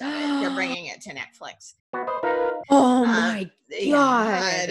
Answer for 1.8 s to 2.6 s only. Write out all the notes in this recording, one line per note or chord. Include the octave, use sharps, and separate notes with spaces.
B3 F#4
B4 C5 D#5
D#4 F4 A#4 B4 F5 A#5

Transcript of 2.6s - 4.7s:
oh uh, my Yeah, god.